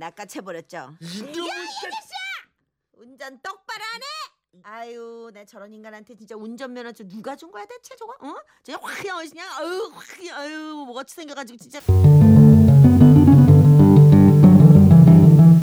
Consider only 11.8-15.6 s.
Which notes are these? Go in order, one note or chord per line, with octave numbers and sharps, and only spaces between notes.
F#2
D3
G2 A3
D3
F#2
C#3
F#2 B3
D3 B3
F#2 D4
C#4
C#3
B3
G2 D3
D3
G2
D3
G2
D3
G2 F#3
D3 E3
F#2 G3
C#3 E3
G2 E3
D3 E3
E3